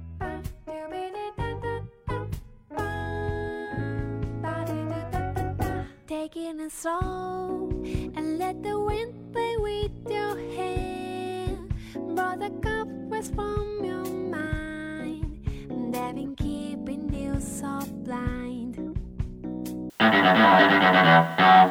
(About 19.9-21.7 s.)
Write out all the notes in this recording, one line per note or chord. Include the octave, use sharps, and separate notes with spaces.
A2
G2
F#2
A2
G2
F#2
G2
G2
F#2
F#2
E2
F#2